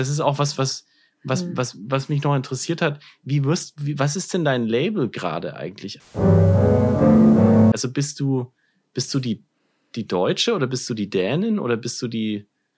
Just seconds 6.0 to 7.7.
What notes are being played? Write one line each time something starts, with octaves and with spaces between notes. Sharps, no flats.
G1 E2 G2 F#3 G3
D2 B2 G#3
E2 D3 F3 A3 B3
G#2 B2 D#3 F#3 A3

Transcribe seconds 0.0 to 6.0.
Das ist auch was, was was mhm. was was mich noch interessiert hat. Wie wirst wie, was ist denn dein Label gerade eigentlich?